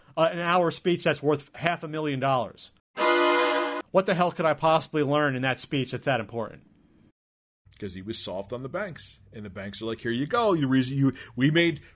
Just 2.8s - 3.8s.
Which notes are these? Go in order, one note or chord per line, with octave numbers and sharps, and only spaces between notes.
D4 F4 B4 D#5 G#5 C6